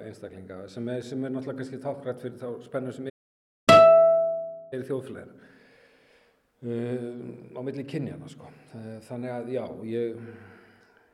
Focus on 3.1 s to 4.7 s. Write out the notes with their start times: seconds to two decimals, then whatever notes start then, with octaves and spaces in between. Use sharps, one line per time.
3.69 E5